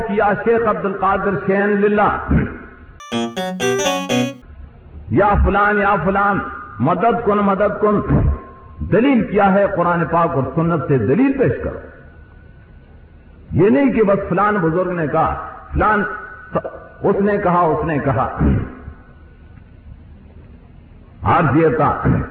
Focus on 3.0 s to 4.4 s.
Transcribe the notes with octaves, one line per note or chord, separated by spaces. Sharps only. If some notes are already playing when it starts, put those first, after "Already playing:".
Already playing: D5
A#2
F#3
B2 G4
D4
F#3 C#4
B2 C#4